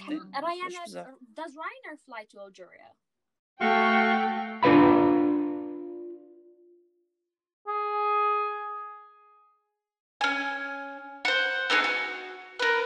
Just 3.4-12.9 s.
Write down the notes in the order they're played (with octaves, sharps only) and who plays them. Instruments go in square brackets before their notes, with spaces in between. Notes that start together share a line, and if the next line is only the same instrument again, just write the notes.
[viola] A3 [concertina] F#4 F5 C#6 [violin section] G5
[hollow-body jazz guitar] D4 F4 B4 F5 B5
[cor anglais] G#4
[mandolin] C#4 G#5
C5 F#5
A3 B3 D#4 G#4
F#4
A#4 B4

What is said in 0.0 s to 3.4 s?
60 مش Ryanair, بزاف. does Ryanair fly to Algeria?